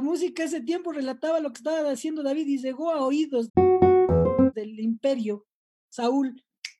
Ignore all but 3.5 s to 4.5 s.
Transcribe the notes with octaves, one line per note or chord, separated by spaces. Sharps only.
F#4
F#4
E2
C5
C4